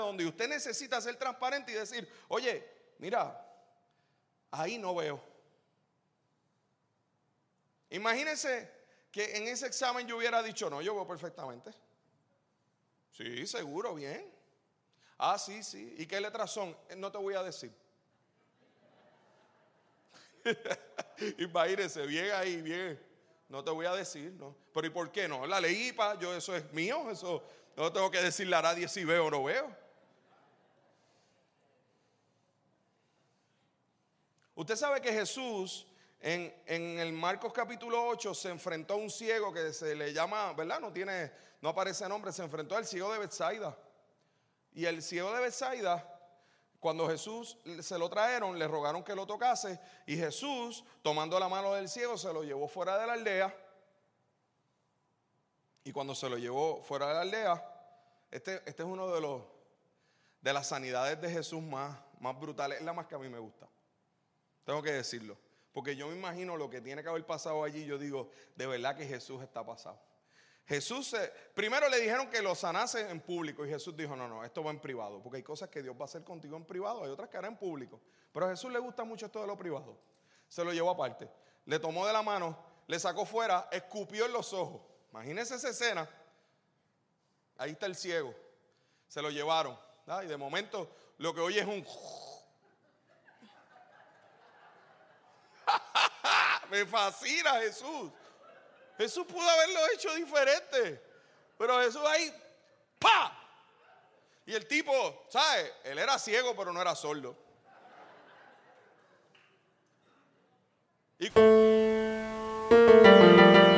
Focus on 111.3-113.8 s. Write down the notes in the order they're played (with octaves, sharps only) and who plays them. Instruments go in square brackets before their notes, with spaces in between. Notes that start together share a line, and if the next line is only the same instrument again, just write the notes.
[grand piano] A3
A#3
A3
G3
F3
G3
G3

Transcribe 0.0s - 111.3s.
dónde y usted necesita ser transparente y decir, oye, mira, ahí no veo. Imagínense que en ese examen yo hubiera dicho, no, yo veo perfectamente. Sí, seguro, bien. Ah, sí, sí. ¿Y qué letras son? Eh, no te voy a decir. Imagínense, bien ahí, bien. No te voy a decir, ¿no? Pero ¿y por qué no? La leí para yo, eso es mío, eso no tengo que decirle a nadie si veo o no veo. Usted sabe que Jesús en, el Marcos capítulo 8 se enfrentó a un ciego que se le llama, ¿verdad? No tiene, no aparece nombre, se enfrentó al ciego de Bethsaida. Y el ciego de Bethsaida, Cuando Jesús se lo trajeron, le rogaron que lo tocase y Jesús, tomando la mano del ciego, se lo llevó fuera de la aldea. Y cuando se lo llevó fuera de la aldea, este, este es uno de los de las sanidades de Jesús más, más brutales, es la más que a mí me gusta. Tengo que decirlo. Porque yo me imagino lo que tiene que haber pasado allí. Yo digo, de verdad que Jesús está pasado. Jesús, primero le dijeron que lo sanase en público y Jesús dijo, no, no, esto va en privado, porque hay cosas que Dios va a hacer contigo en privado, hay otras que hará en público. Pero a Jesús le gusta mucho esto de lo privado. Se lo llevó aparte, le tomó de la mano, le sacó fuera, escupió en los ojos. Imagínense esa escena. Ahí está el ciego. Se lo llevaron. Y de momento lo que oye es un... Me fascina Jesús. Jesús pudo haberlo hecho diferente. Pero Jesús ahí, ¡pa! Y el tipo, ¿sabes? Él era ciego, pero no era sordo. Y